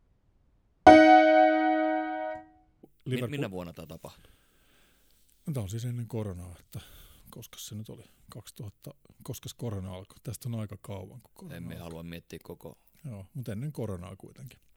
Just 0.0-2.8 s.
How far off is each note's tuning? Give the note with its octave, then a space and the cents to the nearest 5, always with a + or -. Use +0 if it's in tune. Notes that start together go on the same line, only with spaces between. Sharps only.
D#4 +15 F#5 +0